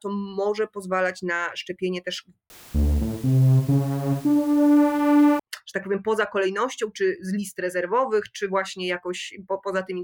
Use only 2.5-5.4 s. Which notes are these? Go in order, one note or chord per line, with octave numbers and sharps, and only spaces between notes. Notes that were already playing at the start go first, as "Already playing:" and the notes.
D2
A2
C3
C#3
D4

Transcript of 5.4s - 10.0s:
że tak powiem, poza kolejnością, czy z list rezerwowych, czy właśnie jakoś po, poza tymi